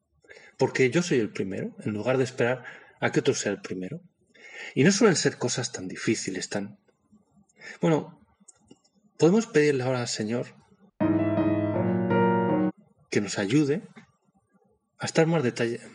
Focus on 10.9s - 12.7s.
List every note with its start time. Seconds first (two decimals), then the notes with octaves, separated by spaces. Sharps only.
11.00 G#2 E3 D#5
11.19 E5
11.37 G#2 E3 D#5
11.74 A#2 F#3
12.10 A#2 F#3 A#4
12.48 D#3 F#3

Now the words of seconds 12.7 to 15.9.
que nos ayude a estar más detalle,